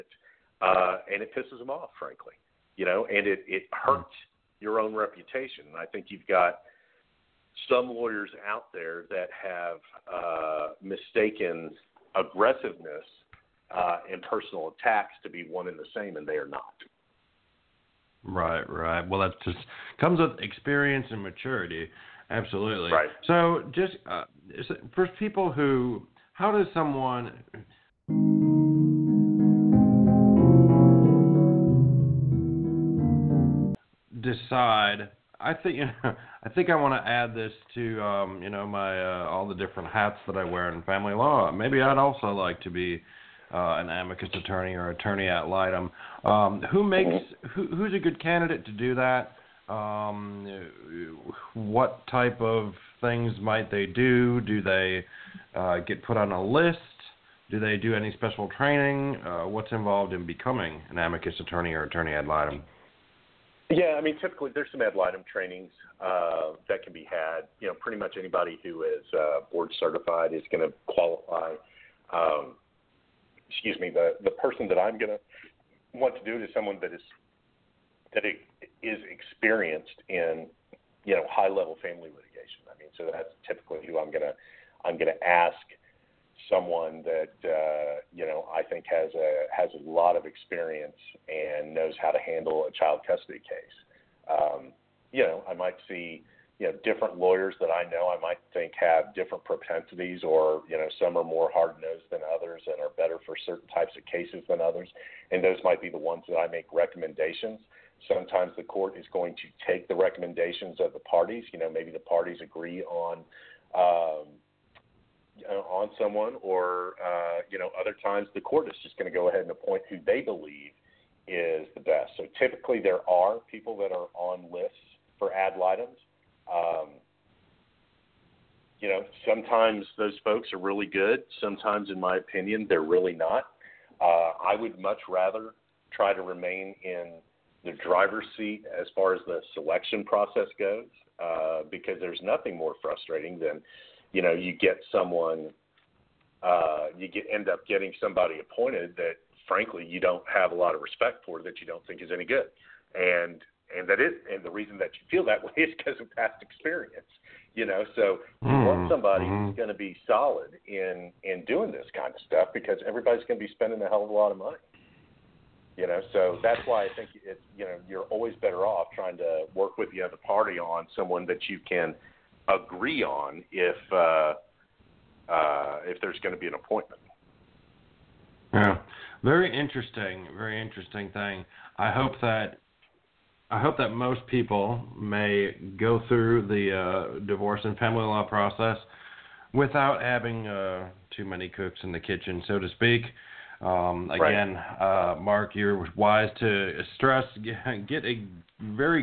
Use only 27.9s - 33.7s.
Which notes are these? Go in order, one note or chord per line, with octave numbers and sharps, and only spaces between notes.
D#3 G#3 C4 D#4
D3 F3 A#3 D#4
D3 F3 A#3 D#4
D#3 G#3 B3 D#4
D#3 G#3 B3 D#4
E2 B2 G#3 C4
E2 B2 G#3 C4
C3 F3 A#3 C#4 E4
C3 F3 A#3 C#4 E4
D3 F#3 B3 E4
D3 F#3 B3 E4
E2 C3 D#3
E2 C3 D#3
D#3 G3 B3 E4
D#3 G3 B3 E4
F2 D3 G3 A#3 D4
F2 D3 G3 A#3 D4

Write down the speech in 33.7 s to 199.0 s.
decide I think you know, I think I want to add this to um, you know my uh, all the different hats that I wear in family law. Maybe I'd also like to be uh, an amicus attorney or attorney ad litem. Um, who makes who, who's a good candidate to do that? Um, what type of things might they do? Do they uh, get put on a list? Do they do any special training? Uh, what's involved in becoming an amicus attorney or attorney ad litem? Yeah, I mean, typically there's some ad litem trainings uh, that can be had. You know, pretty much anybody who is uh, board certified is going to qualify. Um, excuse me, the the person that I'm to want to do it is someone that is that is experienced in you know high level family litigation. I mean, so that's typically who I'm to I'm to ask someone that uh, you know I think has a has a lot of experience and knows how to handle a child custody case. Um, you know, I might see you know different lawyers that I know I might think have different propensities, or you know some are more hard nosed than others and are better for certain types of cases than others, and those might be the ones that I make recommendations. Sometimes the court is going to take the recommendations of the parties. You know, maybe the parties agree on um, on someone, or uh, you know, other times the court is just going to go ahead and appoint who they believe is the best. So typically, there are people that are on lists for ad litems. Um, you know, sometimes those folks are really good. Sometimes, in my opinion, they're really not. Uh, I would much rather try to remain in the driver's seat as far as the selection process goes, uh, because there's nothing more frustrating than you know, you get someone, uh, you get end up getting somebody appointed that, frankly, you don't have a lot of respect for, that you don't think is any good, and and that is, and the reason that you feel that way is because of past experience. You know, so you mm-hmm. want somebody mm-hmm. who's going to be solid in in doing this kind of stuff because everybody's going to be spending a hell of a lot of money. You know, so that's why I think it's you know you're always better off trying to work with the other party on someone that you can agree on if uh, uh, if there's going to be an appointment. Yeah, very interesting, very interesting thing. I hope that I hope that most people may go through the uh, divorce and family law process without having uh, too many cooks in the kitchen, so to speak. Um, again, right. uh, Mark, you're wise to stress get a very